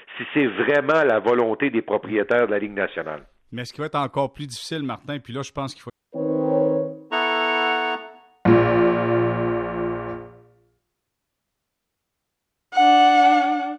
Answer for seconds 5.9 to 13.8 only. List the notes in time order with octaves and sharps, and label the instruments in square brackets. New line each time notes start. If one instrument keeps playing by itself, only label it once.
[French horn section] D#3 C4 D#4 B4 C#5
[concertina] B3 E4 A4 F#5 A#5 C#6
[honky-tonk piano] A#1 A#2
[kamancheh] D4 F#5